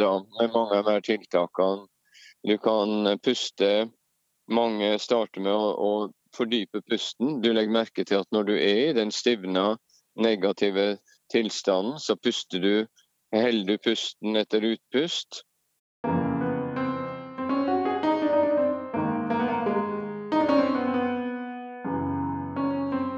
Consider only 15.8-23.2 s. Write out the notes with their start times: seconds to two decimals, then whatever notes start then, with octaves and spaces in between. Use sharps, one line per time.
16.04 F2 C#3 E3 A#3
16.41 B3
16.76 C4
17.38 C4
17.49 C#4
17.68 F#4
17.85 G#4
18.03 D#4
18.22 D4
18.33 D#4
18.43 D4
18.57 C4
18.94 G#2 D#3 A#3
19.30 A#3
19.39 B3
19.48 A#3
19.66 G#3
20.32 D#4
20.40 D4
20.49 C#4
20.58 C4
20.75 B3
20.87 C4
20.94 B3
21.85 F#2 C#3 E3
22.56 C#4
22.92 C4